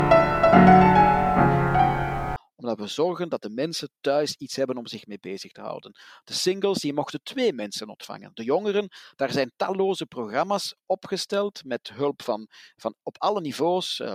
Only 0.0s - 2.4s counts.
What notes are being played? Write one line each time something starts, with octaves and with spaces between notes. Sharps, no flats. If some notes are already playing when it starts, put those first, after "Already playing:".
Already playing: G2 D3 F3 G#3
E5
E5
F#2 D3 F#3 F5
F#5
A5
G#5
F2 C#3 F3
F#5
G5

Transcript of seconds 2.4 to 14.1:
Omdat we zorgen dat de mensen thuis iets hebben om zich mee bezig te houden. De singles die mochten twee mensen ontvangen. De jongeren, daar zijn talloze programma's opgesteld met hulp van, van op alle niveaus, uh,